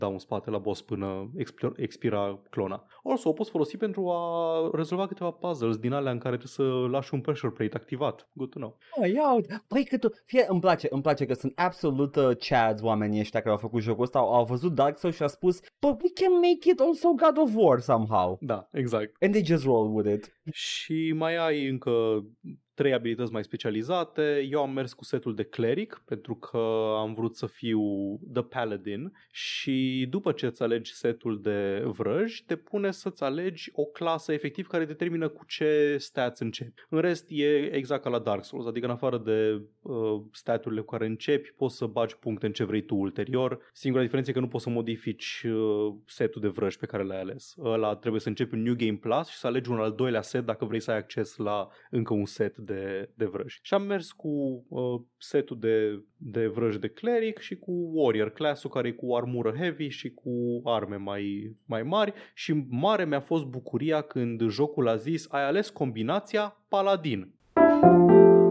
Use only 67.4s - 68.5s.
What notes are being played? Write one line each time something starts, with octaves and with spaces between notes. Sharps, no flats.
D4 E4
F3 F4
A3 G4